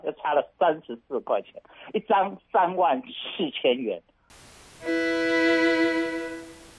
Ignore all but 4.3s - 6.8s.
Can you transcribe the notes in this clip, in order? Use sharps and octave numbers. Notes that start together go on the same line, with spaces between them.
E4 B4